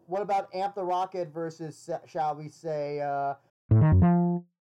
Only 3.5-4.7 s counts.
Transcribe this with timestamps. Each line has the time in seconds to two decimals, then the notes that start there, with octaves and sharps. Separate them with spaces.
3.71 A2
3.81 D#3
3.92 F#2
4.02 F3